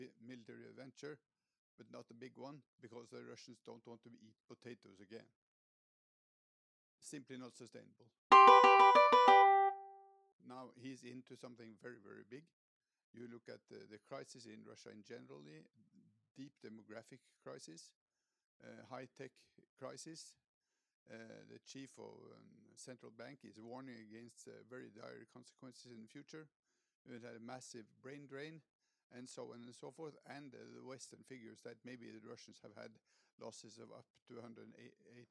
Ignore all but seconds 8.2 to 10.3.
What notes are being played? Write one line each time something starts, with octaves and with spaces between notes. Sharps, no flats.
G4 C6
B4
G4
B4
D5
B4
G4